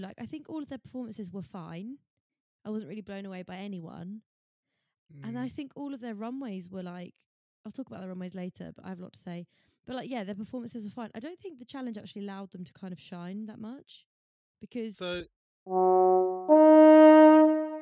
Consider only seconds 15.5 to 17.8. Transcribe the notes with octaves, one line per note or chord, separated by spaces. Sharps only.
F#3
D#4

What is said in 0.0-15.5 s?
Like, I think all of their performances were fine. I wasn't really blown away by anyone. And I Mm. think all of their runways were like, I'll talk about the runways later, but I have a lot to say. But like, yeah, their performances were fine. I don't think the challenge actually allowed them to kind of shine that much because so